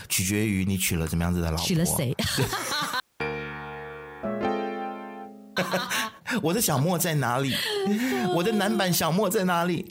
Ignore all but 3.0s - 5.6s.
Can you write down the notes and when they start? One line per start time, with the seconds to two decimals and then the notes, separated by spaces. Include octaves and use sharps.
3.20 D2 A#4 D7
4.23 A#2 G#3 C#5 E5
4.41 G#3 C4 F4 A4 D#5 G5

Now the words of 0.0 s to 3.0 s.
取决于你娶了怎么样子的老婆。娶了谁？